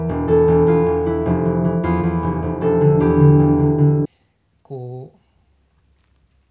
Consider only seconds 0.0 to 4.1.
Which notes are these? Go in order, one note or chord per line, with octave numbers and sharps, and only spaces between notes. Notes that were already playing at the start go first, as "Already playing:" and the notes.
Already playing: E2 E3 A#4
E1
E2 A4
E1
E2 F4
E1
E3 E4
F1
E3
E3
E2 F4
E2
F1
F1
E1 A4
D3
E2 G4
D3
E1
D3
D3